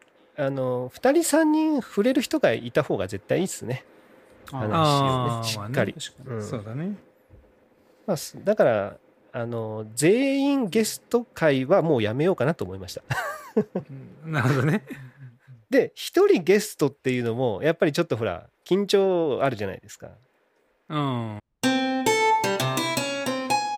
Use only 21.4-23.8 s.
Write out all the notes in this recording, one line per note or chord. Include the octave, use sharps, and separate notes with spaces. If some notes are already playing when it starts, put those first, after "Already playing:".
C4
A4
G3
C3
E4
C#4
C4
G#5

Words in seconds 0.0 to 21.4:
あの、二人三人触れる人がいた方が絶対いいっすね。話をね、しっかり。確かうんそうだね。まあ、すだから、あの、全員ゲスト会はもうやめようかなと思いました。なるほどね。で、一人ゲストっていうのも、やっぱりちょっとほら、緊張あるじゃないですか。うん。